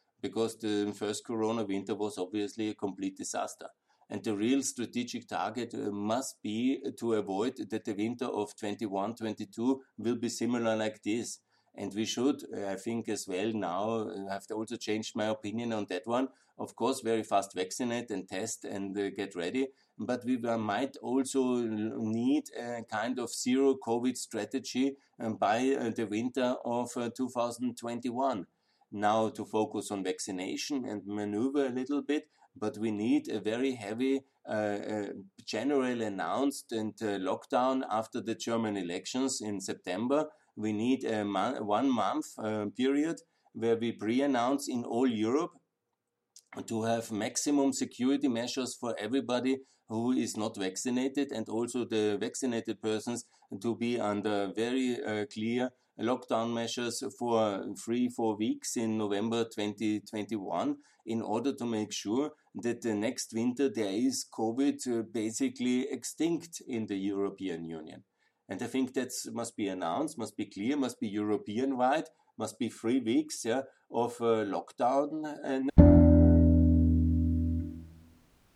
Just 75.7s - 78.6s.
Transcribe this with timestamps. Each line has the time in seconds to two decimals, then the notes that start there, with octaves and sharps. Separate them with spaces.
75.78 E2 D4